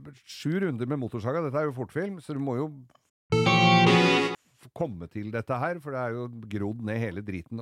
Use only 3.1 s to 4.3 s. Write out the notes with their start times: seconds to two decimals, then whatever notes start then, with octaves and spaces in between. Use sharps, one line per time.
3.32 A#2 E3 A4
3.46 F3 G4 C#5 C#6 C#7
3.87 B3 C#4 F#4 G#4 B4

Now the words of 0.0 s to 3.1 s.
sju runder med motorsaga. Dette er jo fortfilm, så du må jo